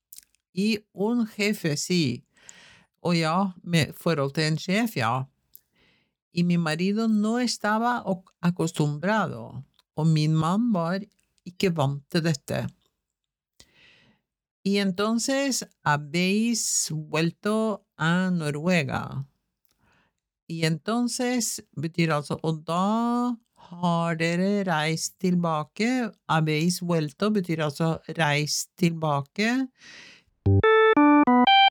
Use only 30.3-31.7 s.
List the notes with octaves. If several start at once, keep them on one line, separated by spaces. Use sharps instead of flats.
G2
A4
D4
B3
G5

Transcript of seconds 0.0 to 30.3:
I un jefe si, og ja, med forhold til en sjef, ja. Y mi marido no estaba acostumbrado, og min mann var ikke vant til dette. Y entonces habéis vuelto a Noruega. Y entonces betyr altså og da har dere reist tilbake. Habéis vuelto betyr altså reist tilbake